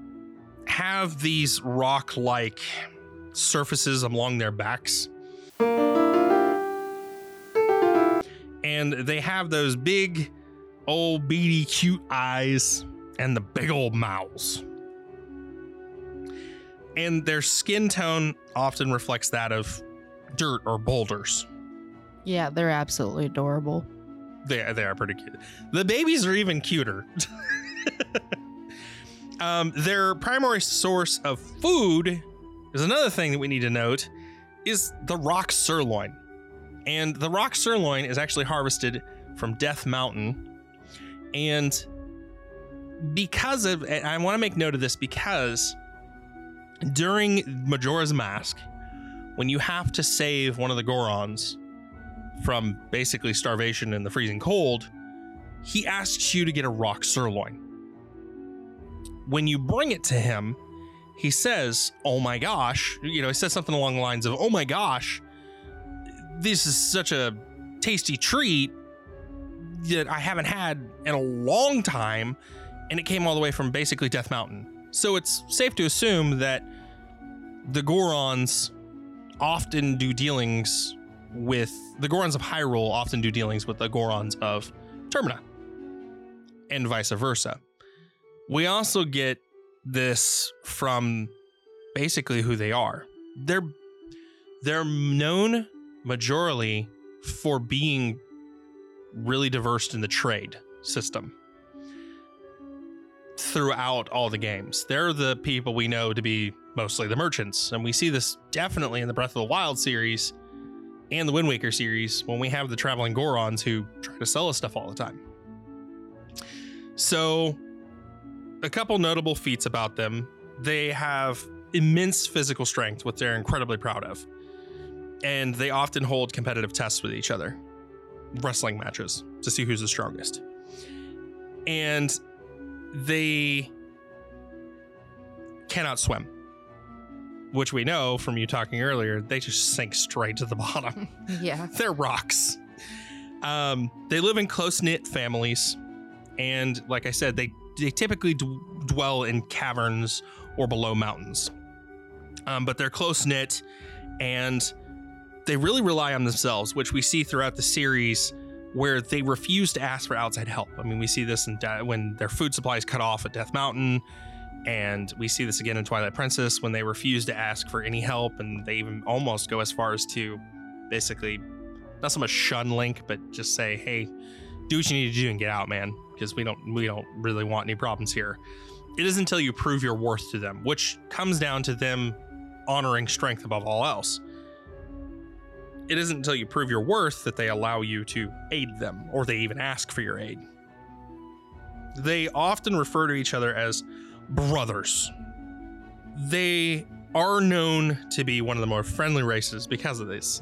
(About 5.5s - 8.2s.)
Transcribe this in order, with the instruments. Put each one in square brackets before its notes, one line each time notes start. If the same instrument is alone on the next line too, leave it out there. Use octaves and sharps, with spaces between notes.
[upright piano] A#3
D4
E4
F4
G4
A4
G4
F4
E4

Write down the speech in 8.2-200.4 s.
and they have those big old beady cute eyes and the big old mouths. And their skin tone often reflects that of dirt or boulders. Yeah, they're absolutely adorable. They, they are pretty cute. The babies are even cuter. um, their primary source of food is another thing that we need to note is the rock sirloin. And the rock sirloin is actually harvested from Death Mountain, and because of, I want to make note of this because during Majora's Mask, when you have to save one of the Gorons from basically starvation and the freezing cold, he asks you to get a rock sirloin. When you bring it to him, he says, Oh my gosh, you know, he says something along the lines of, Oh my gosh, this is such a tasty treat that I haven't had in a long time, and it came all the way from basically Death Mountain. So it's safe to assume that the Gorons often do dealings with the Gorons of Hyrule often do dealings with the Gorons of Termina, and vice versa. We also get this from basically who they are. They're they're known majorly for being really diverse in the trade system throughout all the games. They're the people we know to be mostly the merchants, and we see this definitely in the Breath of the Wild series and the Wind Waker series when we have the traveling Gorons who try to sell us stuff all the time. So, a couple notable feats about them. They have immense physical strength, which they're incredibly proud of. And they often hold competitive tests with each other, wrestling matches to see who's the strongest. And they cannot swim, which we know from you talking earlier, they just sink straight to the bottom. Yeah. They're rocks. Um, they live in close knit families, and like I said, they they typically d- dwell in caverns or below mountains. Um, but they're close knit, and they really rely on themselves, which we see throughout the series, where they refuse to ask for outside help. I mean, we see this in De- when their food supply is cut off at Death Mountain. And we see this again in Twilight Princess when they refuse to ask for any help, and they even almost go as far as to basically not so much shun Link, but just say, "Hey, do what you need to do and get out, man," because we don't we don't really want any problems here. It is until you prove your worth to them, which comes down to them honoring strength above all else. It isn't until you prove your worth that they allow you to aid them, or they even ask for your aid. They often refer to each other as brothers. They are known to be one of the more friendly races because of this.